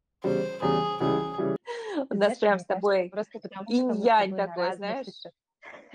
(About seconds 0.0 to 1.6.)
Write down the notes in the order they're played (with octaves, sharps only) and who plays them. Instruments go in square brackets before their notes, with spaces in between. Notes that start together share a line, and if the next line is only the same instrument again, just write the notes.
[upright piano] E2 C#3 G3 [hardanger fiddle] C5
[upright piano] E2 C#3 G3 [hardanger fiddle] G#4
[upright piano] C#2 C#3 E3 G3 [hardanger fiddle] G#4
[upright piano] C#3 E3 G3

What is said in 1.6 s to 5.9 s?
У нас прям с тобой инь-янь такой, знаешь.